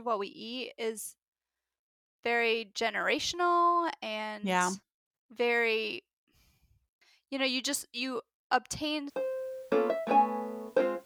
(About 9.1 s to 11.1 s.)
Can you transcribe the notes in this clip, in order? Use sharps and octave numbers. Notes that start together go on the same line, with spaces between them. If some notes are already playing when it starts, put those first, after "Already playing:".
C5
A#3 B3 C#4 F4 A4
E5
A3 B3 C#4 G#5
G#3 C4 F4 C5